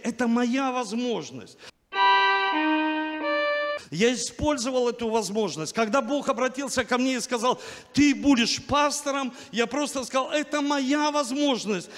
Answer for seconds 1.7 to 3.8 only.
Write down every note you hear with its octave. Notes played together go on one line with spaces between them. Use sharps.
G4 B5
D#4
D5